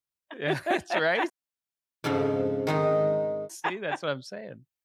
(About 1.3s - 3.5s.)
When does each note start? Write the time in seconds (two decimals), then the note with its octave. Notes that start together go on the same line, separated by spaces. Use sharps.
2.04 F2 G#2 C#3 F3
2.67 D#3 G#3 D#4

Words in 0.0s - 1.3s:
Yeah, that's right.